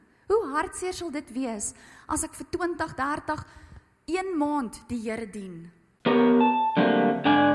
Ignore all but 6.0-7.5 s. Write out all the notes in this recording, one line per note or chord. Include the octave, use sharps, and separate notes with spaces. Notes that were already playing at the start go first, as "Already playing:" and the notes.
B3 G4 A#4 C#5
A5
D3 F#3 G3 A3 A#3 C4
G#2 D3 D4 D5 G#5